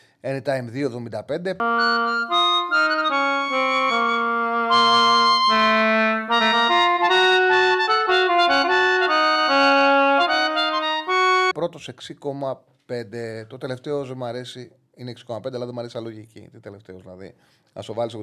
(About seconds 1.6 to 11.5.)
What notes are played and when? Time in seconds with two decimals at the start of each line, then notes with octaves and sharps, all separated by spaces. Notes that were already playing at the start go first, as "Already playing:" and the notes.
Already playing: A#3
1.78 F#6
2.04 F6
2.30 F4 D#6
2.71 D#4 F6
2.89 F#6
2.96 F6
3.04 D#6
3.10 C#4 C#6
3.51 C4
3.91 A#3
4.70 C6
5.50 A3
6.29 A#3 A#5
6.41 A3
6.53 A#3
6.69 F4
6.98 F4 A5
7.09 F#4 A#5
7.49 A5
7.78 A5
7.88 A4 F#5
8.08 F#4 F5
8.29 F4
8.37 F5
8.48 C#4 F#5
8.64 F4
8.68 F#4 A5
9.00 F5
9.08 D#4 F#5
9.37 D#4
9.49 C#4
10.17 F4 F5
10.27 D#4 F#5
10.55 F5
10.72 C6
10.81 A#5
11.07 F#4 C#6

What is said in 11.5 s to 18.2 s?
πρώτος 6,5. Το τελευταίο δεν μου αρέσει, είναι 6,5, αλλά δεν μου αρέσει λογική. Τι τελευταίος δηλαδή. Να σου βάλεις 89